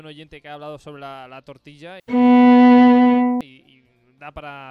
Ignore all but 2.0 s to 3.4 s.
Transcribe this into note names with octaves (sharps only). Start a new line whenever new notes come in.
B3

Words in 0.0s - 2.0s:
un oyente que ha hablado sobre la, tortilla